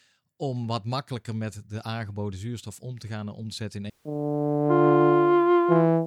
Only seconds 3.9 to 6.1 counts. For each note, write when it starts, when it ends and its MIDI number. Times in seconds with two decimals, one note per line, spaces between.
4.06 5.50 50
4.70 5.85 65
5.69 6.03 52